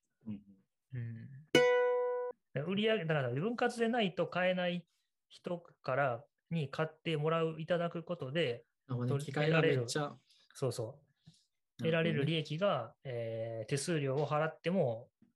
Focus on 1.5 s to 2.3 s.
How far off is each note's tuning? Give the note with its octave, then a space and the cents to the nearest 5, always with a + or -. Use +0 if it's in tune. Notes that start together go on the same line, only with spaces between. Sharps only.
B4 +0 F#5 +0